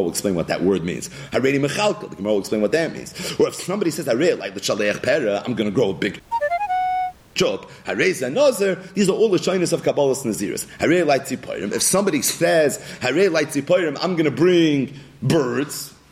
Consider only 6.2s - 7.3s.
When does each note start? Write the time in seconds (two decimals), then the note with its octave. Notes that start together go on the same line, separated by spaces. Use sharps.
6.32 A#5
6.41 D5
6.50 F5
6.59 G#5
6.68 F#5